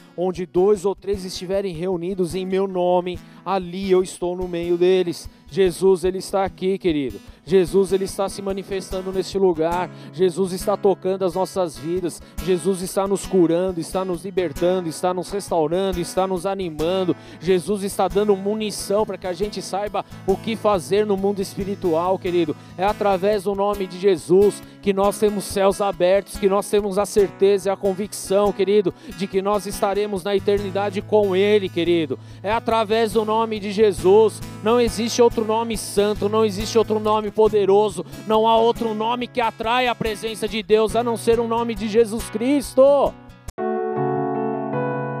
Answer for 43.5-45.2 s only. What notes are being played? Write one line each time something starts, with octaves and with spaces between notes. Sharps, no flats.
A3 F#4
A3
A4
C#3 F#4
C#3
A3 A4
A3
C#3 B4
C#3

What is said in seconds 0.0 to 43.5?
Onde dois ou três estiverem reunidos em meu nome, ali eu estou no meio deles. Jesus ele está aqui, querido. Jesus ele está se manifestando neste lugar. Jesus está tocando as nossas vidas. Jesus está nos curando, está nos libertando, está nos restaurando, está nos animando. Jesus está dando munição para que a gente saiba o que fazer no mundo espiritual, querido. É através do nome de Jesus que nós temos céus abertos, que nós temos a certeza e a convicção, querido, de que nós estaremos na eternidade com ele, querido. É através do nome de Jesus. Não existe outro nome santo, não existe outro nome poderoso, não há outro nome que atrai a presença de Deus a não ser o nome de Jesus Cristo.